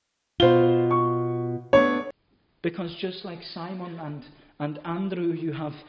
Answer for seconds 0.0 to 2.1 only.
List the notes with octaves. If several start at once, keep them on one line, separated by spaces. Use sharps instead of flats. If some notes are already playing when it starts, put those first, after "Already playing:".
B2 F4 C5 G7
C#6
A3 B3 D4 C#5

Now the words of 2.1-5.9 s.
Because just like Simon and, and Andrew, you have